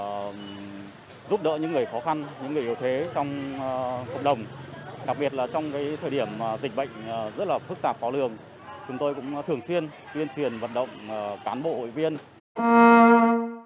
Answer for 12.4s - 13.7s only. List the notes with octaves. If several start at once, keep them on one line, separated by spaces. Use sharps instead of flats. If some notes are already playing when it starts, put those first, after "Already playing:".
A#3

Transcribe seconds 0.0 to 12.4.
uh, giúp đỡ những người khó khăn, những người yếu thế trong uh, cộng đồng. Đặc biệt là trong cái thời điểm uh, dịch bệnh uh, rất là phức tạp khó lường, chúng tôi cũng thường xuyên tuyên truyền vận động uh, cán bộ hội viên